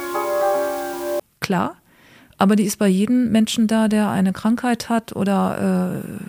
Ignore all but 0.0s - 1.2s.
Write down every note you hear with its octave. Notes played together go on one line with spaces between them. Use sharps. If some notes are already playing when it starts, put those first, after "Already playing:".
Already playing: C#4 F4 C#5
G3 G#4
G4
C#4 F4
G3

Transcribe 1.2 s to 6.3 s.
klar, aber die ist bei jedem Menschen da, der eine Krankheit hat oder